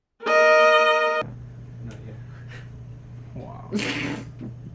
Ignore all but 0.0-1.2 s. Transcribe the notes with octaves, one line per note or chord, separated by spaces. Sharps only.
A#4 D#5